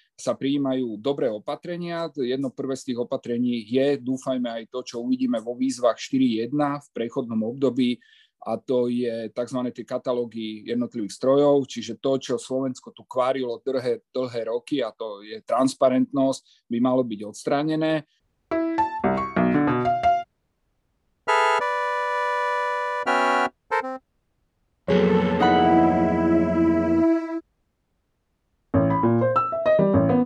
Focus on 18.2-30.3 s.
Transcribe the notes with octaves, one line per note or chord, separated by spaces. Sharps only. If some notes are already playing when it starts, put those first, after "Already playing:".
E4
A5
C2
C#6
B1
D3
B2
F5
F5
G#4 A4 B4 E5 F6
B4 D5
B3 C#4 F#4 E5 G5 F6
A4 A#4 C5
C4
F2 F#3 A#3 B3 G#4 A4 C#5
D#4 E4 F#5 B5
A1
B5
A#2
C5
E6
E5
D#5
G3
A1
B3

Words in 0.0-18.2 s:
sa prijímajú dobré opatrenia. Jedno prvé z tých opatrení je, dúfajme aj to, čo uvidíme vo výzvach 4.1 v prechodnom období, a to je tzv. tie katalógy jednotlivých strojov, čiže to, čo Slovensko tu kvárilo dlhé, dlhé roky, a to je transparentnosť, by malo byť odstránené.